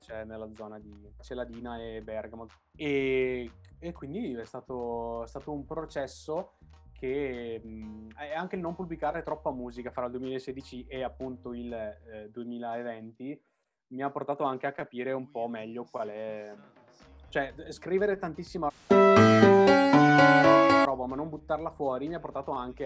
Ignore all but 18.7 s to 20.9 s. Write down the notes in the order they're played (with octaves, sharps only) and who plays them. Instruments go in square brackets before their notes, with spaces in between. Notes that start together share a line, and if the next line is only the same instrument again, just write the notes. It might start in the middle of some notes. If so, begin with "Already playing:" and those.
[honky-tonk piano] G3 [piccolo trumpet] E5
[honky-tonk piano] A2
[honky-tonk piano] G3 [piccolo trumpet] G5
[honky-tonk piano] C#4
[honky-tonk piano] D3 [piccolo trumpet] F#5
[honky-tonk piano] C#4
[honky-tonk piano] E4 [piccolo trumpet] C#5
[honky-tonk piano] C#4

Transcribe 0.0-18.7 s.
c'è nella zona di Celadina e Bergamo. E, e quindi è stato, è stato un processo che mh, anche il non pubblicare troppa musica fra il 2016 e appunto il eh, 2020 mi ha portato anche a capire un po' meglio qual è... Cioè, scrivere tantissima